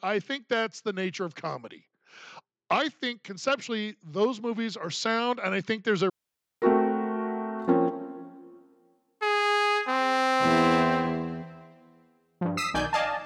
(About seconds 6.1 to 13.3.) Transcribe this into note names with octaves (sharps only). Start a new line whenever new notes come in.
A3 C4 F#4 A#4
F3 A#3 C4 C#4
G#4
C4
E2 E4
G2 F3
D#6 E6 B6 C7 E7
B1 D#3 D5 G#5 G6
D5 D#5 F5 G#5 A5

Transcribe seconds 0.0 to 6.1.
I think that's the nature of comedy. I think conceptually those movies are sound, and I think there's a